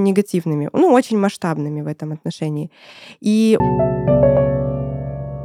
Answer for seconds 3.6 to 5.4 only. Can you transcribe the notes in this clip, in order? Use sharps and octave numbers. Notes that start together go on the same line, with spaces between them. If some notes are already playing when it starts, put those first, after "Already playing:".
Already playing: C#2 B2 F#3 A5
E5
C#2 B2 F#3 D5
C#5
C#5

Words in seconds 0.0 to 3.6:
негативными, ну, очень масштабными в этом отношении. И